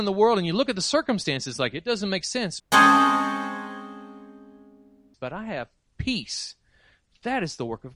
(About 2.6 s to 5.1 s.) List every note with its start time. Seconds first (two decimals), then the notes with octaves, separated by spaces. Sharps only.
2.72 G#3 C4 C#4 G#4 A4 C5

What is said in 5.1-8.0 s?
but I have peace. That is the work of